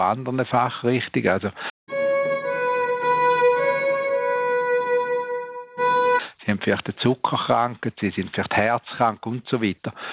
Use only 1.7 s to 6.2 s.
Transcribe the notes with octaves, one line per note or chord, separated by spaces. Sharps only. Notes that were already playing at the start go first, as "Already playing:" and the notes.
C#5
B4
B4
C#5
B4
B4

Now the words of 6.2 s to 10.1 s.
sie haben vielleicht eine Zuckerkrankheit, sie sind vielleicht herzkrank und so weiter.